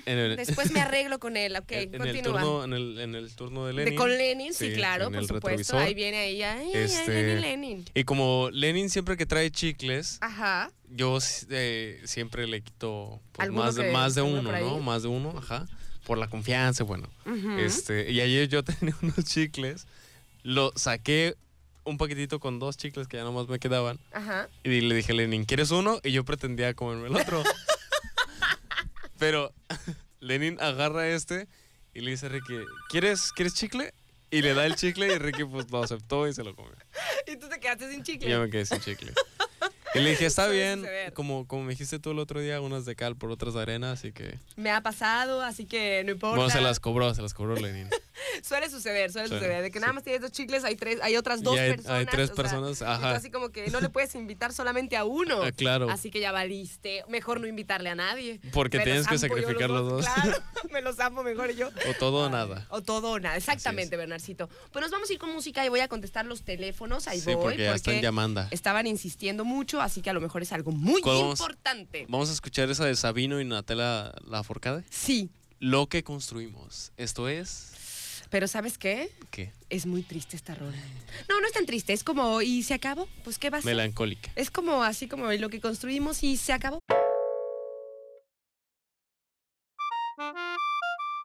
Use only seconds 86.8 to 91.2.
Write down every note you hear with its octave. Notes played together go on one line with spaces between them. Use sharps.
A4 B4 C#5 E5 F5 A5
D6
A#5
D4
F4
D6
F5
D6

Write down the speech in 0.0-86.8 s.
En el- Después me arreglo con él. Ok, en, en el continúa. turno, en, el, en el turno de De Lenin. con Lenin, sí, claro, por supuesto. retrovisor. Ahí viene ay, Este, Lenin. Y como Lenin siempre que trae chicles, Ajá. yo eh, siempre le quito pues, ¿Alguno más, de, más de uno? ¿no? Más de uno, ajá. Por la confianza, bueno. Este Y ayer yo tenía unos chicles, lo saqué un paquetito con dos chicles que ya nomás me quedaban. Ajá. Y le dije a Lenin, ¿quieres uno? Y yo pretendía comerme el otro. Pero Lenin agarra este y le dice a Ricky, ¿quieres, ¿quieres chicle? Y le da el chicle y Ricky pues lo aceptó y se lo comió. Y tú te quedaste sin Y chicle. yo me quedé sin chicle. Y le dije, está bien, como, como me dijiste tú el otro día, unas de cal por otras de arena, así que... Me ha pasado, así que no importa. Bueno, se las cobró, se las cobró Lenin. Suele suceder, suele Sí, suceder. De que sí. nada más tienes dos chicles, hay tres, hay otras dos Y hay- hay personas. tres o personas, ajá. así como que no le puedes invitar solamente a uno. Ah, claro. Así que ya valiste. Mejor no invitarle a nadie. Porque Me tienes que sacrificar los dos. Claro, me los zampo mejor yo. O todo o nada. O todo o nada, exactamente, Bernarcito. Pues nos vamos a ir con música y voy a contestar los teléfonos. Ahí Sí, voy. porque ya están llamando. Estaban insistiendo mucho, así que a lo mejor es algo muy importante. Vamos a escuchar esa de Sabino y Natela Laforcade. Sí, Lo que construimos. Esto es... pero ¿sabes qué? ¿Qué? Es muy triste esta rola. No, no es tan triste, es como, ¿y se acabó? Pues ¿qué va a ser? Melancólica. Es como así como lo que construimos y se acabó.